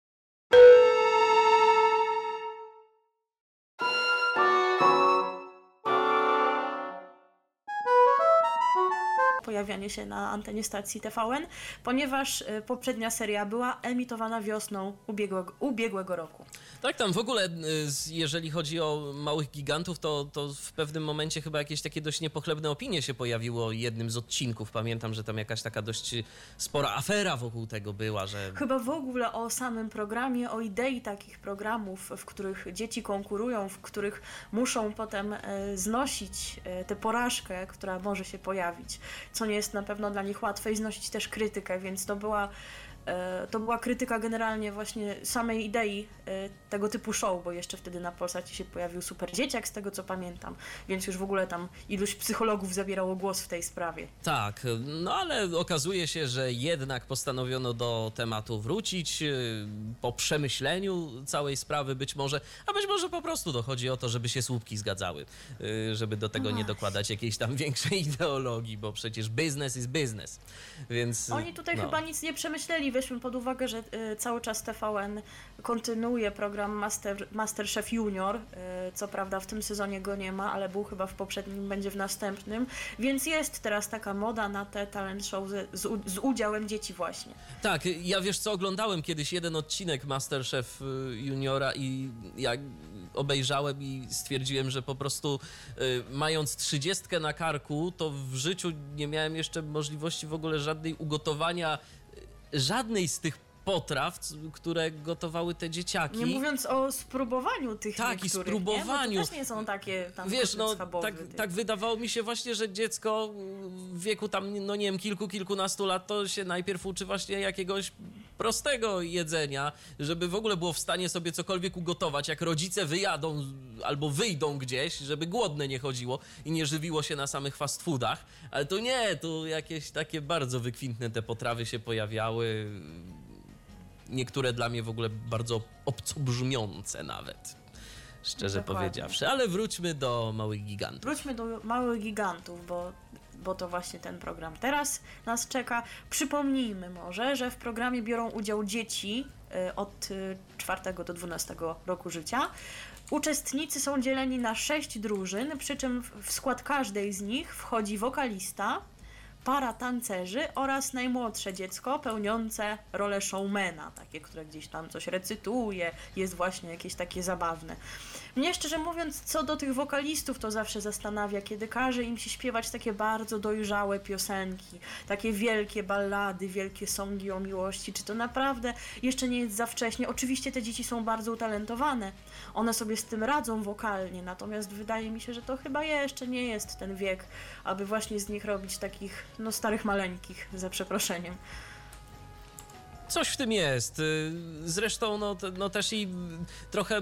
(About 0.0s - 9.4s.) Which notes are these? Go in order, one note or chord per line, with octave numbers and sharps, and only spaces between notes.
A4 B4 A#5
B4 F6
F#4 D5 A5
F#3 C#4 B4 E6
F#3 C4 D4 A4 C5 F5 D6
G#5
B4
C#5
E5
A#5
B5
F#4
A5
C5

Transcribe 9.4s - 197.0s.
pojawianie się na antenie stacji TVN, ponieważ y, poprzednia seria była emitowana wiosną ubiegłego, ubiegłego roku. Tak, tam w ogóle, y, jeżeli chodzi o małych gigantów, to, to w pewnym momencie chyba jakieś takie dość niepochlebne opinie się pojawiło o jednym z odcinków. Pamiętam, że tam jakaś taka dość spora afera wokół tego była, że. Chyba w ogóle o samym programie, o idei takich programów, w których dzieci konkurują, w których muszą potem e, znosić e, tę porażkę, która może się pojawić, co nie jest na pewno dla nich łatwe i znosić też krytykę, więc to była, to była krytyka generalnie właśnie samej idei e, tego typu show, bo jeszcze wtedy na Polsacie się pojawił Super Dzieciak, z tego co pamiętam, więc już w ogóle tam iluś psychologów zabierało głos w tej sprawie. Tak, no ale okazuje się, że jednak postanowiono do tematu wrócić po przemyśleniu całej sprawy być może, a być może po prostu dochodzi o to, żeby się słupki zgadzały, żeby do tego nie właśnie. dokładać jakiejś tam większej ideologii, bo przecież biznes is business, więc... Oni tutaj no. chyba nic nie przemyśleli, jeżeli weźmy pod uwagę, że y, cały czas TVN kontynuuje program Master, Masterchef Junior, y, co prawda w tym sezonie go nie ma, ale był chyba w poprzednim, będzie w następnym, więc jest teraz taka moda na te talent show z, z, z udziałem dzieci właśnie. Tak, ja wiesz co, oglądałem kiedyś jeden odcinek Masterchef y, Juniora i jak obejrzałem i stwierdziłem, że po prostu mając trzydziestkę na karku, to w życiu nie miałem jeszcze możliwości w ogóle żadnej ugotowania żadnej z tych potraw, które gotowały te dzieciaki. Nie mówiąc o spróbowaniu tych Tak, i spróbowaniu. Nie? To też nie są takie tam Wiesz, no schabowy, tak, tak wydawało mi się właśnie, że dziecko w wieku tam, no nie wiem, kilku, kilkunastu lat, to się najpierw uczy właśnie jakiegoś prostego jedzenia, żeby w ogóle było w stanie sobie cokolwiek ugotować, jak rodzice wyjadą albo wyjdą gdzieś, żeby głodne nie chodziło i nie żywiło się na samych fast foodach, ale to nie, tu jakieś takie bardzo wykwintne te potrawy się pojawiały, niektóre dla mnie w ogóle bardzo obcobrzmiące nawet, szczerze Dokładnie. powiedziawszy. Ale wróćmy do małych gigantów. Wróćmy do małych gigantów, bo, bo to właśnie ten program teraz nas czeka. Przypomnijmy może, że w programie biorą udział dzieci y, od y, 4 do 12 roku życia. Uczestnicy są dzieleni na sześć drużyn, przy czym w skład każdej z nich wchodzi wokalista, para tancerzy oraz najmłodsze dziecko pełniące rolę showmana, takie, które gdzieś tam coś recytuje, jest właśnie jakieś takie zabawne. Mnie szczerze mówiąc, co do tych wokalistów, to zawsze zastanawia, kiedy każe im się śpiewać takie bardzo dojrzałe piosenki, takie wielkie ballady, wielkie songi o miłości, czy to naprawdę jeszcze nie jest za wcześnie? Oczywiście te dzieci są bardzo utalentowane, one sobie z tym radzą wokalnie, natomiast wydaje mi się, że to chyba jeszcze nie jest ten wiek, aby właśnie z nich robić takich, no starych maleńkich, za przeproszeniem. Coś w tym jest. Y, Zresztą, no, no też i trochę